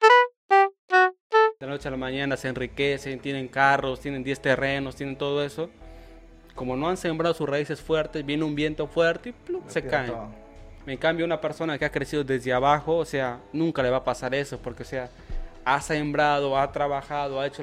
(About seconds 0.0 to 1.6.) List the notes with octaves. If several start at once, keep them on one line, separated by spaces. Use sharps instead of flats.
A4
B4
G4
F#4
A4